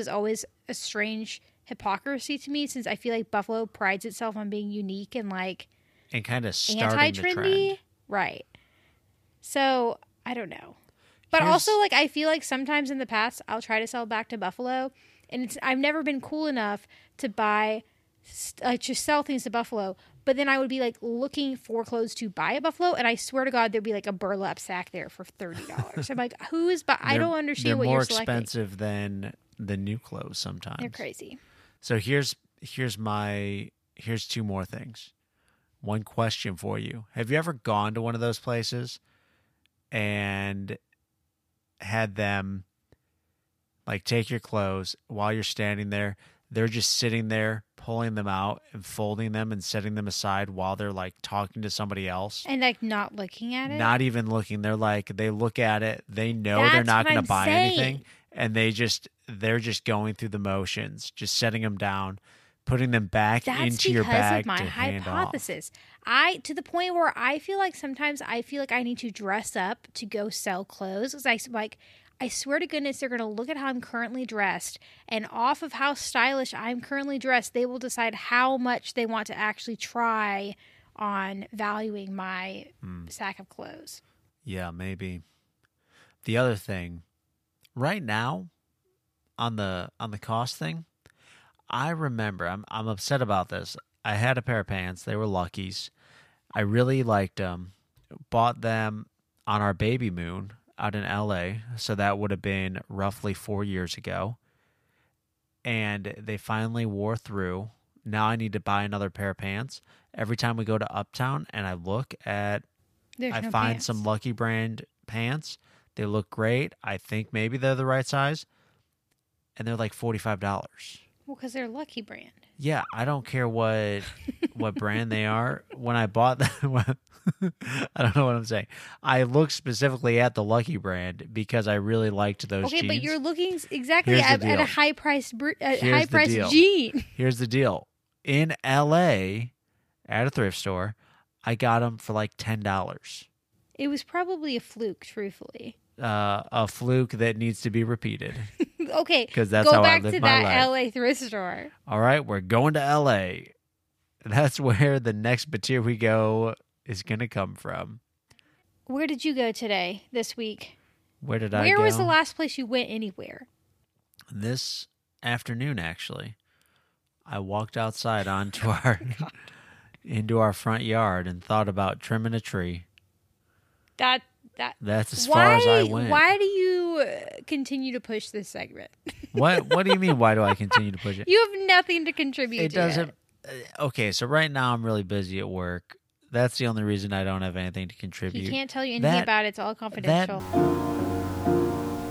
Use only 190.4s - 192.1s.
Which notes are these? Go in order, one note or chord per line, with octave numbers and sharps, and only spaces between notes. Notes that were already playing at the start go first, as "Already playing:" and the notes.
Already playing: F#2
D3 F3 A#3 F4
F#2
D3 F3 A#3 F4